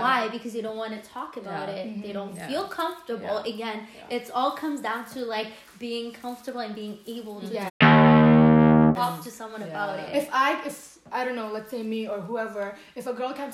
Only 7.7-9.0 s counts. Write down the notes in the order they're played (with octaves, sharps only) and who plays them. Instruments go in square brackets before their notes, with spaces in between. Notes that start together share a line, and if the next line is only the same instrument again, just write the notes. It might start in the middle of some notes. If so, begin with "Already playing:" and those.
[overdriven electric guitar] D#2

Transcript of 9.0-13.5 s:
talk to someone Yeah. about it. If I, if I don't know, let's say me or whoever, if a girl can't